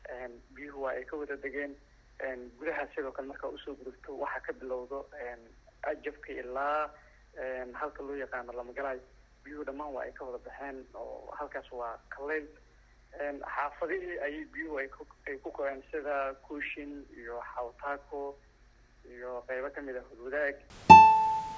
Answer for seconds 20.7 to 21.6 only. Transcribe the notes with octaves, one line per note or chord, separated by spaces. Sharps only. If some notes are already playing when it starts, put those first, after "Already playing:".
A5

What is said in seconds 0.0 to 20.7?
biyuhu waa ay ka wada degeen gudaha sidoo kale markaa u soo gudubto waxaa ka bilowdo ajabka ilaa halka loo yaqaano lamagalaay biyuhu dhammaan waa ay ka wada baxeen oo halkaas waa kaleyl xaafadihii ayay biyuhu ay ku koreen sida kuushin iyo xawtaako iyo qeybo ka mid ah hudwadaag